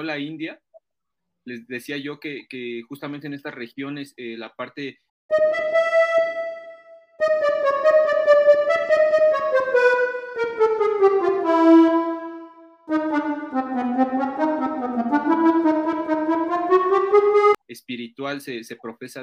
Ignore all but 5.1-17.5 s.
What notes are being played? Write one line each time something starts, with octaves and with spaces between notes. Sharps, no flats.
D#5
E5
E5
D#5
D5
C#5
D#5
D5
D5
D5
E5
D#5
D#5
C#5
C5
B4
A#4
A4
G#4
G4
F4
E4
D#4
D4
C4
B3
C4
C#4
D#4
C4
B3
A#3
D4
E4
E4
D#4
E4
D#4
E4
F4
F#4
G4
G#4
G#4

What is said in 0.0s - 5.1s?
la India. Les decía yo que, justamente en estas regiones eh, la parte